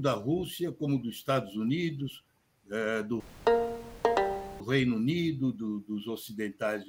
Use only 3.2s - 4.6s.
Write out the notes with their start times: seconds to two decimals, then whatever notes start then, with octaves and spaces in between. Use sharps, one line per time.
3.47 A#3
4.05 A#3
4.17 G3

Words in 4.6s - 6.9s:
Reino Unido, do, dos ocidentais